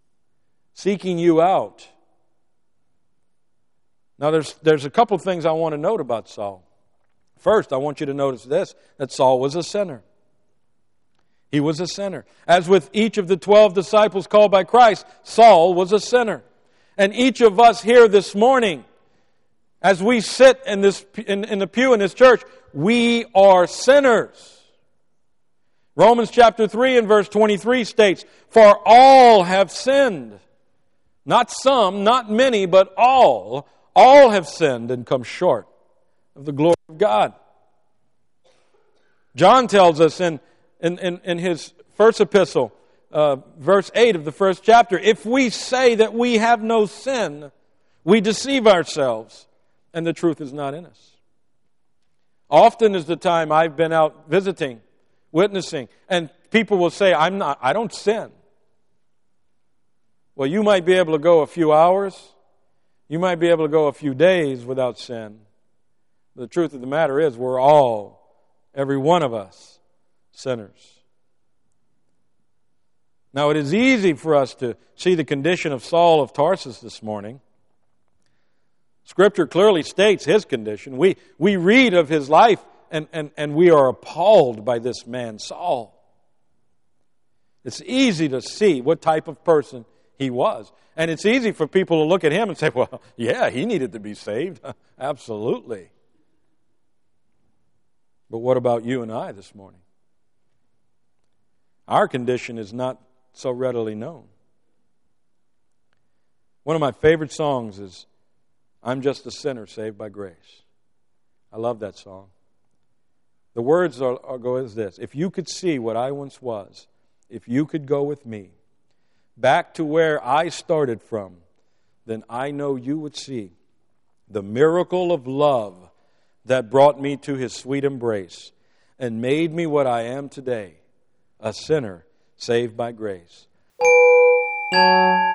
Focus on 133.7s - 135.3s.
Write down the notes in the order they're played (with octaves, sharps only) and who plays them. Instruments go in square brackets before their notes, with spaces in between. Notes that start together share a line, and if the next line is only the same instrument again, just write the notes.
[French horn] B4 [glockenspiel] G#5 D7
[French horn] F#3 [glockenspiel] A5 G#6 F7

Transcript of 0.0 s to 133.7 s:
seeking you out. Now, there's, there's a couple things I want to note about Saul. First, I want you to notice this that Saul was a sinner. He was a sinner. As with each of the 12 disciples called by Christ, Saul was a sinner. And each of us here this morning, as we sit in, this, in, in the pew in this church, we are sinners. Romans chapter 3 and verse 23 states, For all have sinned. Not some, not many, but all. All have sinned and come short of the glory of God. John tells us in, in, in, in his first epistle, uh, verse 8 of the first chapter, if we say that we have no sin, we deceive ourselves, and the truth is not in us. Often is the time I've been out visiting, witnessing, and people will say, I'm not, I don't sin. Well, you might be able to go a few hours, you might be able to go a few days without sin. The truth of the matter is, we're all, every one of us, sinners. Now, it is easy for us to see the condition of Saul of Tarsus this morning. Scripture clearly states his condition. We, we read of his life and, and, and we are appalled by this man, Saul. It's easy to see what type of person he was. And it's easy for people to look at him and say, well, yeah, he needed to be saved. Absolutely. But what about you and I this morning? Our condition is not so readily known. One of my favorite songs is I'm Just a Sinner Saved by Grace. I love that song. The words are, are, go as this If you could see what I once was, if you could go with me back to where I started from, then I know you would see the miracle of love that brought me to his sweet embrace and made me what I am today, a sinner saved by grace.